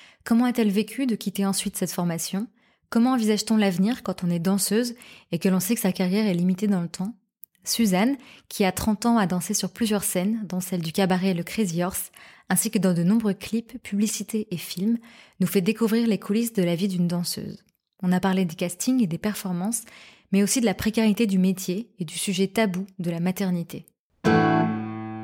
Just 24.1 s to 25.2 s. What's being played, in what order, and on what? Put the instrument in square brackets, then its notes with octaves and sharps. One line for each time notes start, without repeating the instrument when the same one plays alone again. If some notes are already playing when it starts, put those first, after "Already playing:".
[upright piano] A2 [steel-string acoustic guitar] E3 A3 D4 F#4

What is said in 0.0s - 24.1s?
Comment a-t-elle vécu de quitter ensuite cette formation? Comment envisage-t-on l'avenir quand on est danseuse et que l'on sait que sa carrière est limitée dans le temps? Suzanne, qui a 30 ans a dansé sur plusieurs scènes, dont celle du cabaret Le Crazy Horse, ainsi que dans de nombreux clips, publicités et films, nous fait découvrir les coulisses de la vie d'une danseuse. On a parlé des castings et des performances, mais aussi de la précarité du métier et du sujet tabou de la maternité.